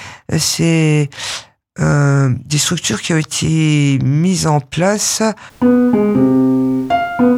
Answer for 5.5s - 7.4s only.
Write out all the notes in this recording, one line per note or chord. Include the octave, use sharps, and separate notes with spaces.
B3
G#3
C3
F5
B3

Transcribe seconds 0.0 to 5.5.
euh, c'est des structures qui ont été mises en place,